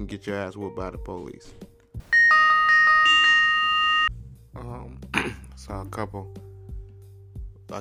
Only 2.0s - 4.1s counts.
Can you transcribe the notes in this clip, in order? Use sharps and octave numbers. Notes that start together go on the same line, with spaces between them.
A#6
D#6
D#6
A#6
D#6
F7
A#6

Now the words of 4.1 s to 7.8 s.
Um, saw a couple I